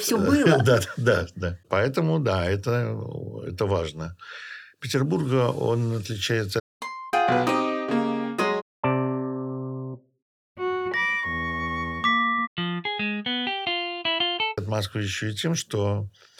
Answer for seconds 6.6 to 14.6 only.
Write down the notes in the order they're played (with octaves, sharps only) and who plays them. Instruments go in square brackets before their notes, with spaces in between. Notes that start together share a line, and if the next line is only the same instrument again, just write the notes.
[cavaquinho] C6
[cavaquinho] F4 G#4 F#5 [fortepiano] G5
[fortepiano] B1 B4
[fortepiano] C4 D#4 [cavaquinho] G4 D#5
[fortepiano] C#3 A#3
[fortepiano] F#3 G#3 [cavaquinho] D#5 C6
[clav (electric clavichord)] C3 D5 A5
[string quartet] F#4
[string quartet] B5 D6 [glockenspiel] A#6
[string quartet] E2 C#6
[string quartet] A#3 [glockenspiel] D6 B6
[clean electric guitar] F3
G#4
G#3
B3
G4
F4
E4
F4
A4